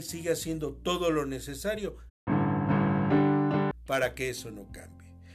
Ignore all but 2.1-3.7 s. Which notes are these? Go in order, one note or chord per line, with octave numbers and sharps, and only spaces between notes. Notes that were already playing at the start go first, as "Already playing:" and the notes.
A1 G2 D3
A1 G2 D3
D3 G3 D4
D3 G3 D4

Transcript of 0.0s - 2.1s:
y sigue haciendo todo lo necesario